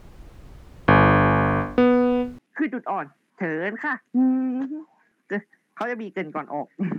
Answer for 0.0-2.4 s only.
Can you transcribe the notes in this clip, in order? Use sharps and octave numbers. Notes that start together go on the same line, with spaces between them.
G1
B3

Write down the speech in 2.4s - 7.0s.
คือจุดอ่อนเถินค่ะอืมเกินเขาจะมีเกินก่อนออก